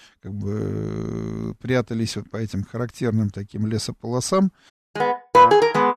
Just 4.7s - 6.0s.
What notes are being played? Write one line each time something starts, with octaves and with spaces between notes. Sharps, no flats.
G#3 B3
A#2 B4
G#4
A#4
G#3 B3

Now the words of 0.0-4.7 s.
как бы э, прятались вот по этим характерным таким лесополосам,